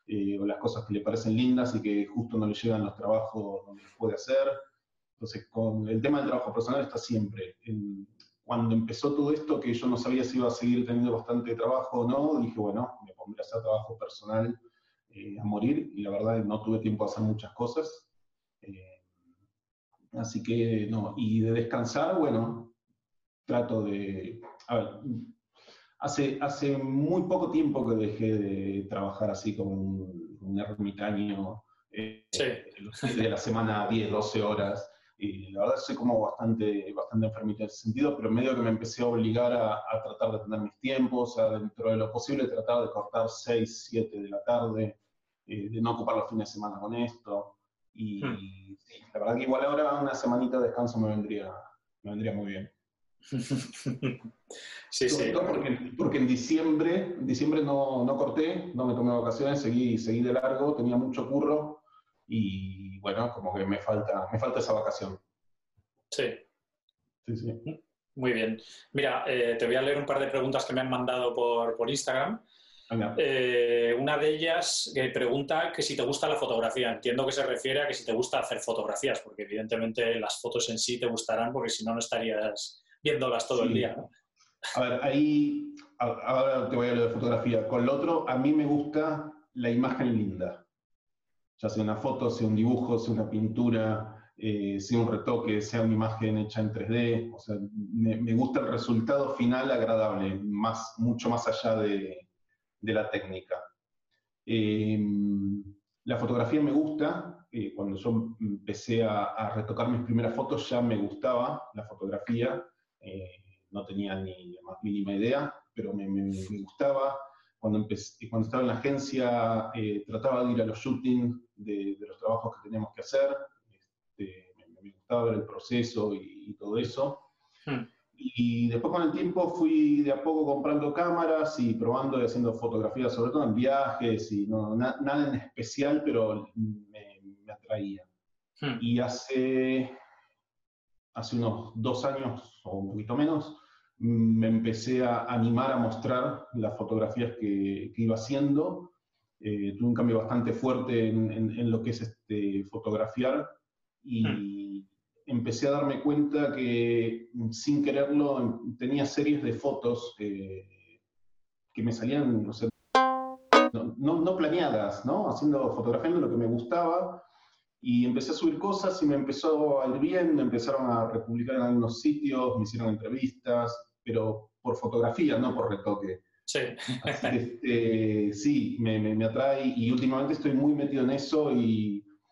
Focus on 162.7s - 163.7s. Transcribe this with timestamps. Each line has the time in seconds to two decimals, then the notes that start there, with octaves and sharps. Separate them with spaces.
162.95 C4
163.53 B3 D#4 C#5